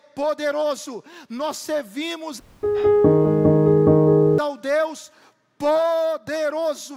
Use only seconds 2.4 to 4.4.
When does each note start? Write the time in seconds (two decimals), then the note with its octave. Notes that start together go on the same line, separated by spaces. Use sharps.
2.63 G#4
2.84 G#4
3.04 D#3
3.25 G#3
3.45 D#3
3.66 G#4
3.87 D#3
4.07 G#4